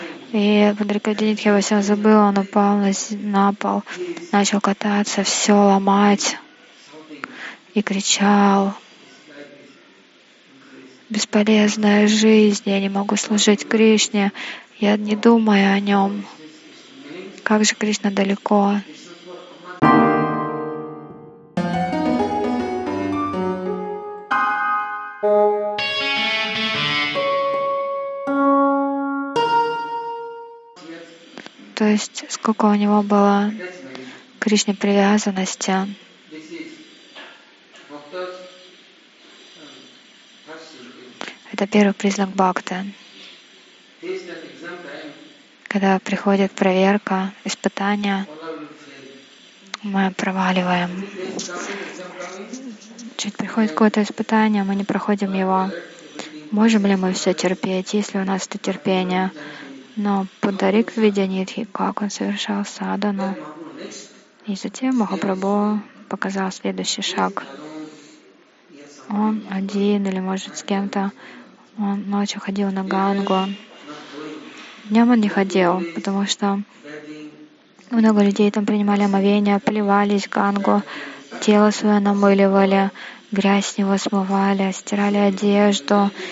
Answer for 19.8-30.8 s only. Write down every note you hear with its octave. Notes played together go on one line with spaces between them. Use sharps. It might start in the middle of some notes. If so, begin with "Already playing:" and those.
D3 D#3 A#3 G4 C6
F3
F#5
D#4
B3
G#4
B3
F#4
G2
D6
F#3
G#4
G#5 C6 D#6 F#6 G6
G#3
C#5
C#4
A3
A3
D3
C#5
C#6
C#4
A#4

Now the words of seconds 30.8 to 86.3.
То есть сколько у него было Кришне привязанности. Это первый признак бхакты. Когда приходит проверка, fail. мы проваливаем. Чуть приходит какое-то испытание, мы не проходим его. Можем ли мы все терпеть, если у нас это терпение? Но Пударик видя Нитхи, как он совершал садану. И затем Махапрабху показал следующий шаг. Он один или, может, с кем-то. Он ночью ходил на Гангу. Днем он не ходил, потому что много людей там принимали омовение, плевались Гангу, тело свое намыливали, грязь с него смывали, стирали одежду